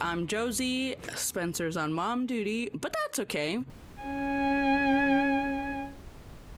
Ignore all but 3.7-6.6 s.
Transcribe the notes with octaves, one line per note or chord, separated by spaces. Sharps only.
C#4 G#5